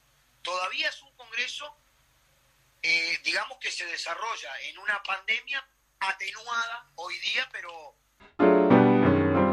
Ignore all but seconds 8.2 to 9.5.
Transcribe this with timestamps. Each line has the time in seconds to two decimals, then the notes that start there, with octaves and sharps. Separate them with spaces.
8.39 F#3 A3 D4 F4 G#4
8.70 B2 G3 B3 D4 G4
9.03 F#2 D#3 G#3 C#4
9.34 G3 C4 F4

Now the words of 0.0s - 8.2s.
Todavía es un Congreso, eh, digamos que se desarrolla en una pandemia atenuada hoy día, pero